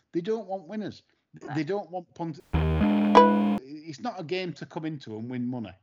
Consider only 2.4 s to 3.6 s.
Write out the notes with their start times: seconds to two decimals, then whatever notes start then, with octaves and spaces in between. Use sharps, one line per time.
2.54 D#2
2.81 G#3 D4
3.15 E4 B4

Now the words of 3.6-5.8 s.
It's not a game to come into and win money.